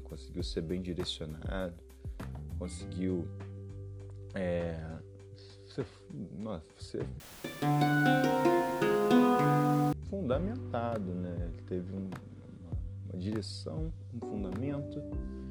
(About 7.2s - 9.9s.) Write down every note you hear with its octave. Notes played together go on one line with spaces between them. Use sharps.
D5
D3
F#5
C4
A#4
F4
G#3
B3
D3